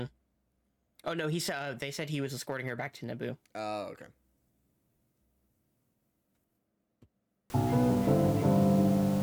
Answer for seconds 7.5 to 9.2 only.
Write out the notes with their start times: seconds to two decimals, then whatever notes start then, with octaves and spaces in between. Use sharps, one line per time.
7.54 B1
7.72 B2 F#3 B3
7.90 G2
8.07 D3 A3 C4 E4
8.25 A1
8.42 G2 D3 G3 C4